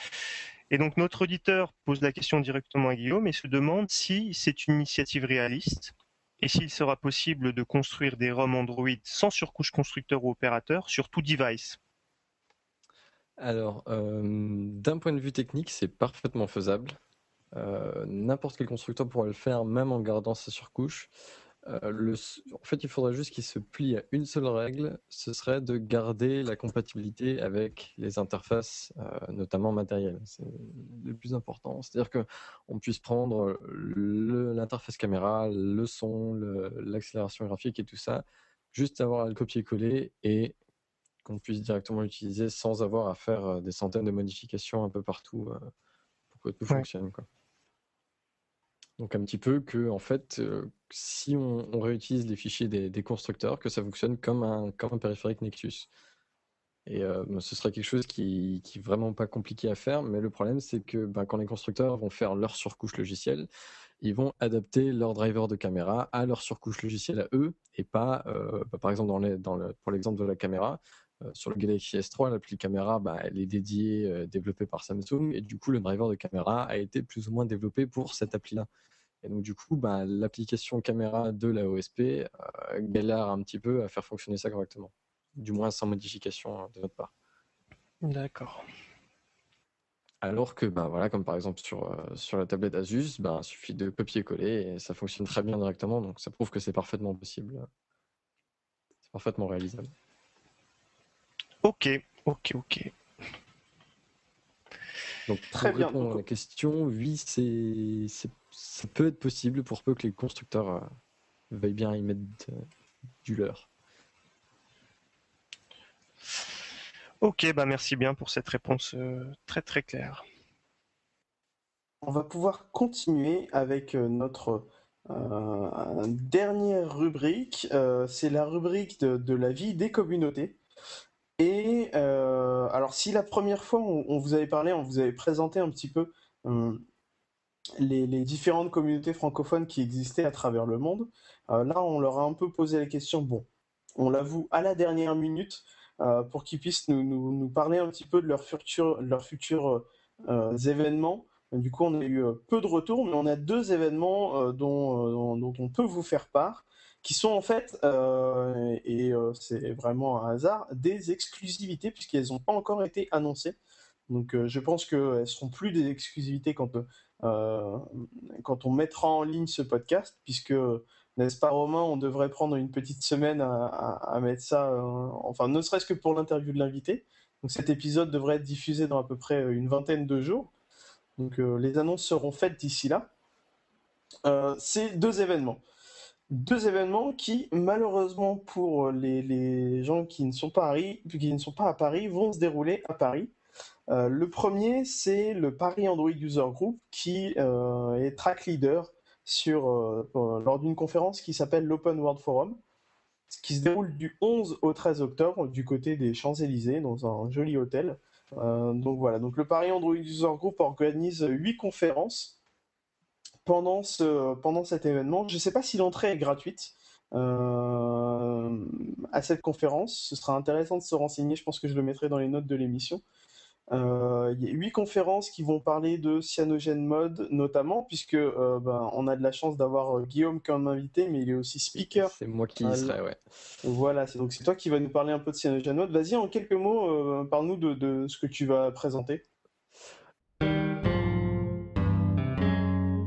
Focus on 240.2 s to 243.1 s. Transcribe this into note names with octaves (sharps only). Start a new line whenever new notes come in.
D#3 G3
B1 G#2 F3
E2 G2
C3
F#2 G#3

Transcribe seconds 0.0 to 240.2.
Et donc notre auditeur pose la question directement à Guillaume et se demande si c'est une initiative réaliste et s'il sera possible de construire des ROM Android sans surcouche constructeur ou opérateur sur tout device Alors, euh, d'un point de vue technique, c'est parfaitement faisable. Euh, n'importe quel constructeur pourrait le faire, même en gardant sa surcouche. Euh, en fait, il faudrait juste qu'il se plie à une seule règle, ce serait de garder la compatibilité avec les interfaces, euh, notamment matérielles. C'est le plus important. C'est-à-dire qu'on puisse prendre l'interface caméra, le son, l'accélération graphique et tout ça, juste avoir à le copier-coller et qu'on puisse directement l'utiliser sans avoir à faire euh, des centaines de modifications un peu partout pour que tout fonctionne. Quoi. Donc un petit peu que, en fait, euh, si on, réutilise les fichiers des, constructeurs, que ça fonctionne comme un, comme un périphérique Nexus. Et euh, ce serait quelque chose qui, qui vraiment pas compliqué à faire, mais le problème c'est que ben, quand les constructeurs vont faire leur surcouche logicielle, ils vont adapter leur driver de caméra à leur surcouche logicielle à eux, et pas, euh, bah, par exemple pour l'exemple de la caméra, sur le Galaxy S3, l'appli caméra, bah, elle est dédiée, développée par Samsung, et du coup, le driver de caméra a été plus ou moins développé pour cette appli-là. Et donc, du coup, bah, l'application caméra de la OSP euh, galère un petit peu à faire fonctionner ça correctement. Du moins sans modification hein, de notre part. D'accord. Alors que, bah, voilà, comme par exemple sur, euh, sur la tablette Asus, bah, il suffit de copier-coller et ça fonctionne très bien directement. Donc, ça prouve que c'est parfaitement possible. C'est parfaitement réalisable. Ok, ok, ok. Donc, très bien. répondre à la question, oui, c'est ça peut être possible pour peu que les constructeurs euh, veuillent bien y mettre du leur. Ok, bah merci bien pour cette réponse euh, très très claire. On va pouvoir continuer avec euh, notre dernière rubrique. c'est la rubrique de, la vie des communautés. Et alors, si la première fois on, vous avait parlé, on vous avait présenté un petit peu les, différentes communautés francophones qui existaient à travers le monde. Euh, là, on leur a un peu posé la question, bon, on l'avoue à la dernière minute, euh, pour qu'ils puissent nous, parler un petit peu de leurs futurs, futurs euh, événements. Du coup, on a eu peu de retours, mais on a deux événements dont, dont, on peut vous faire part, qui sont en fait, et c'est vraiment un hasard, des exclusivités, puisqu'elles n'ont pas encore été annoncées. Donc je pense qu'elles ne seront plus des exclusivités quand euh, quand on mettra en ligne ce podcast, puisque, n'est-ce pas Romain, on devrait prendre une petite semaine à, mettre ça, euh, enfin ne serait-ce que pour l'interview de l'invité. Donc cet épisode devrait être diffusé dans à peu près une vingtaine de jours. Donc euh, les annonces seront faites d'ici là. c'est deux événements. Deux événements qui, malheureusement pour les, les gens qui ne, sont pas à Paris, vont se dérouler à Paris. Euh, le premier, c'est le Paris Android User Group qui euh, est track leader sur, euh, lors d'une conférence qui s'appelle l'Open World Forum, qui se déroule du 11 au 13 octobre du côté des Champs-Élysées dans un joli hôtel. donc voilà, le Paris Android User Group organise huit conférences pendant, ce, pendant cet événement. Je ne sais pas si l'entrée est gratuite. à cette conférence. Ce sera intéressant de se renseigner. Je pense que je le mettrai dans les notes de l'émission. Euh, il y a huit conférences qui vont parler de Cyanogen Mode notamment, puisque euh, ben, on a de la chance d'avoir euh, Guillaume comme invité, mais il est aussi speaker. C'est moi qui y serai, ouais. Voilà, c'est donc c'est toi qui vas nous parler un peu de Cyanogen Mode. Vas-y, en quelques mots, euh, parle-nous de, de ce que tu vas présenter.